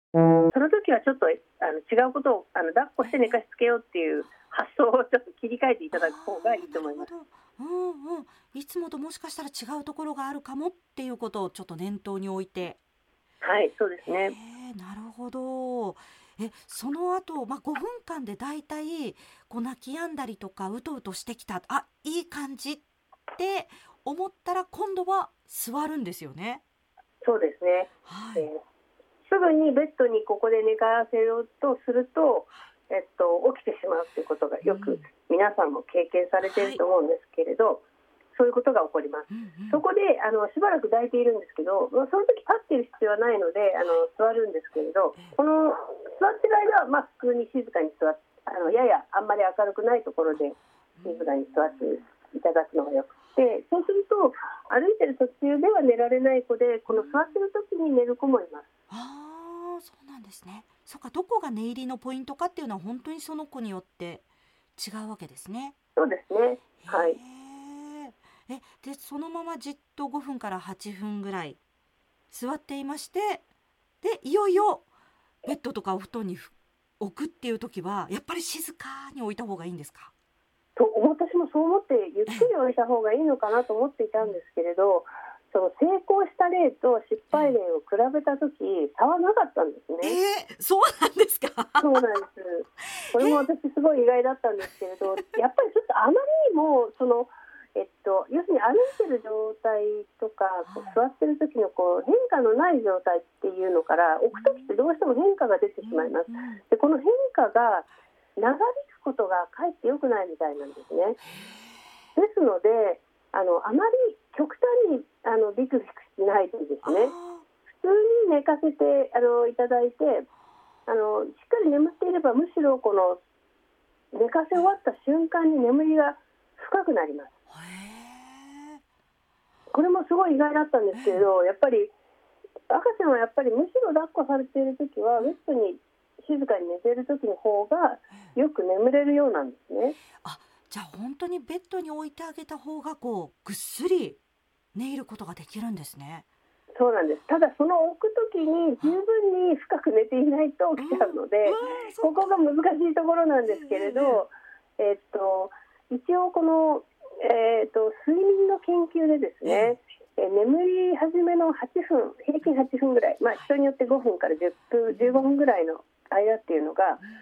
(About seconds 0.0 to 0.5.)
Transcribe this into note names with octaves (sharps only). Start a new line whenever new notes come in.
E3